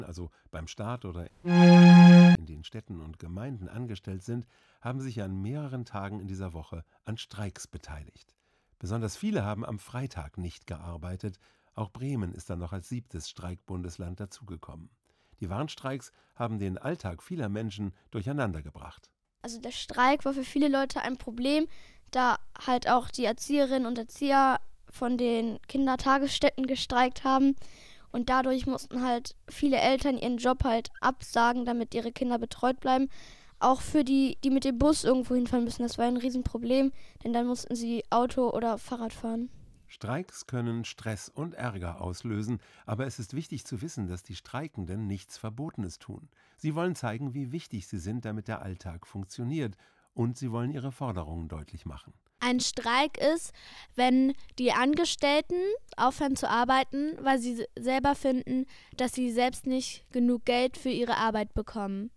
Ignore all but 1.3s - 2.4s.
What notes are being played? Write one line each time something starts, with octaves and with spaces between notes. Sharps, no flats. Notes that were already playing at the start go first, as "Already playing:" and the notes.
F3 G#5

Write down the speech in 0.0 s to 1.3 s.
also beim Staat oder